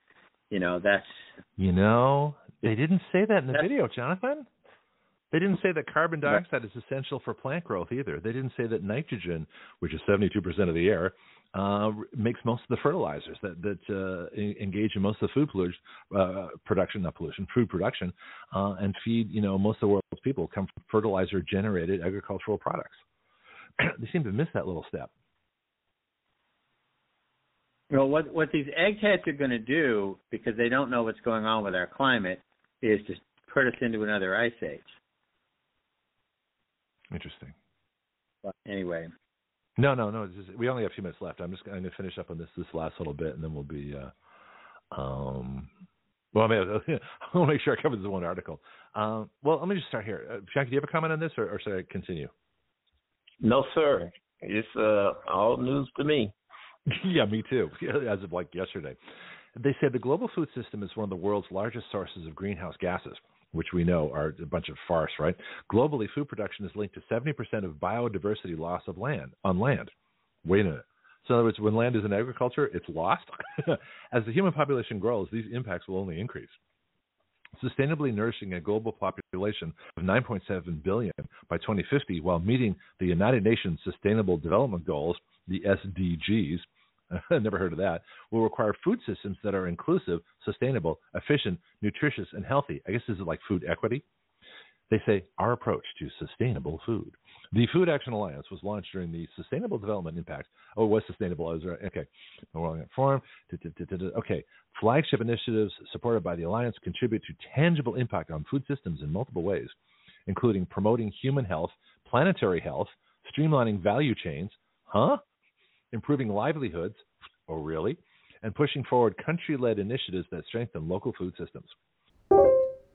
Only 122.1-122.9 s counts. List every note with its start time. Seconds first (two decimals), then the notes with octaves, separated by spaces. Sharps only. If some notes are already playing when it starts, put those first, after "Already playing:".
122.31 G4
122.38 C#5
122.44 C5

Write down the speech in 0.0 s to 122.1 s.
you know that's you know they didn't say that in the video, Jonathan. They didn't say that carbon dioxide is essential for plant growth either. They didn't say that nitrogen, which is 72% of the air, uh, makes most of the fertilizers that that uh, engage in most of the food pollution, uh, production, not pollution, food production, uh, and feed you know most of the world's people come from fertilizer-generated agricultural products. they seem to miss that little step. Well, what what these eggheads are going to do, because they don't know what's going on with our climate, is to put us into another ice age. Interesting. But anyway. No, no, no. Just, we only have a few minutes left. I'm just going to finish up on this this last little bit, and then we'll be. Uh, um, well, I, mean, I want to make sure I cover this one article. Um, well, let me just start here. Uh, Jackie, do you have a comment on this, or, or should I continue? No, sir. It's uh, all news to me. yeah, me too. As of like yesterday, they said the global food system is one of the world's largest sources of greenhouse gases, which we know are a bunch of farce, right? Globally, food production is linked to 70% of biodiversity loss of land on land. Wait a minute. So in other words, when land is in agriculture, it's lost. As the human population grows, these impacts will only increase sustainably nourishing a global population of 9.7 billion by 2050 while meeting the United Nations Sustainable Development Goals, the SDGs, never heard of that, will require food systems that are inclusive, sustainable, efficient, nutritious, and healthy. I guess this is like food equity. They say our approach to sustainable food. The Food Action Alliance was launched during the Sustainable Development Impact. Oh, it was sustainable. I was right. Okay. Forum. Okay. Flagship initiatives supported by the Alliance contribute to tangible impact on food systems in multiple ways, including promoting human health, planetary health, streamlining value chains, huh? Improving livelihoods, oh really? And pushing forward country-led initiatives that strengthen local food systems.